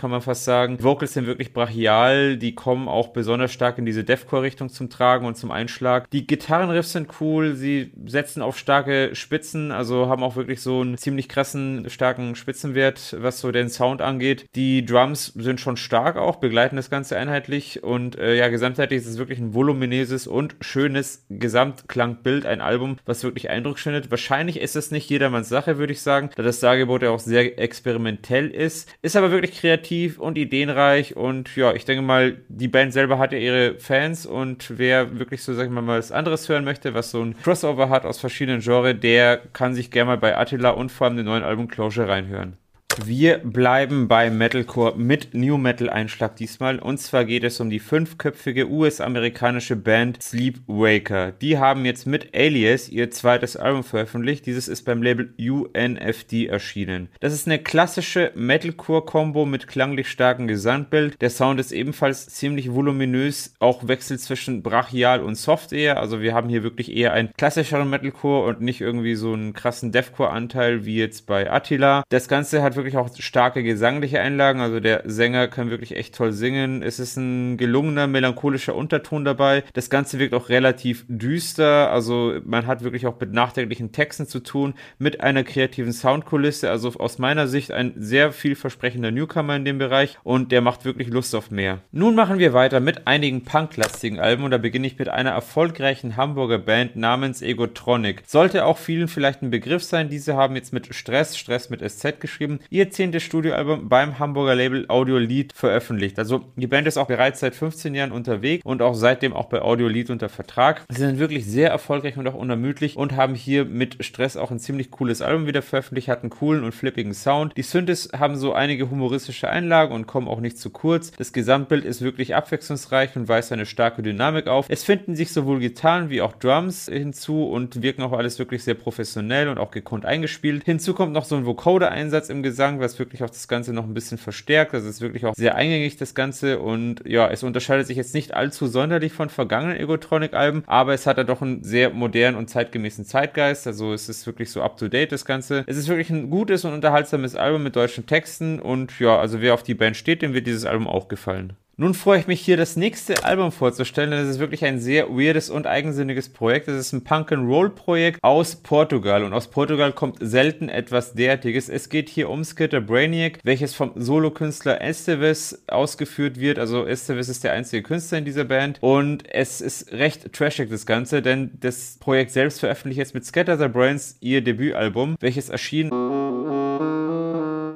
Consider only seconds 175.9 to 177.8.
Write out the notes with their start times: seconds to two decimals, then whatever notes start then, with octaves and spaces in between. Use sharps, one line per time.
175.91 B2
176.10 C#3
176.30 B2
176.44 D#3
176.50 C#3
176.79 D#3
177.08 E3
177.33 E3
177.39 D#3